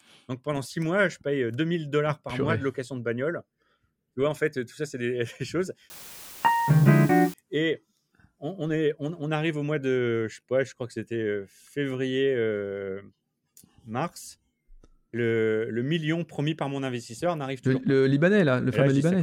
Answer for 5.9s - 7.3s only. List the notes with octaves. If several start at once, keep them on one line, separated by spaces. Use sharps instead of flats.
A#5
C#2 D#3
D3 F3 G#3 D#4 E4
F3 D4 F#4